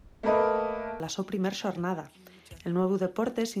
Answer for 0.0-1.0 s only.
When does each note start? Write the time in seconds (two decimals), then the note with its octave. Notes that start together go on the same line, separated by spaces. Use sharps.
0.23 A3 A#3 A#4 B4 D#5